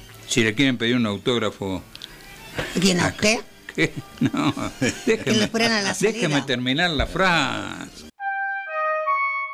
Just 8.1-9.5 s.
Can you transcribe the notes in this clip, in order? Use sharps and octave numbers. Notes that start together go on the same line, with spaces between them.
G5
D#5
C#6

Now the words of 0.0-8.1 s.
si le quieren pedir un autógrafo, ¿Quién a usted? ¿qué? no, déjeme, la déjeme terminar la frase.